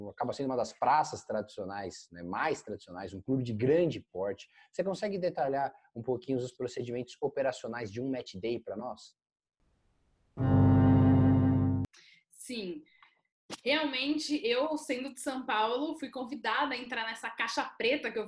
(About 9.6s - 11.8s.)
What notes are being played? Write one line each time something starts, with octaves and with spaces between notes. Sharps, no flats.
G1 C3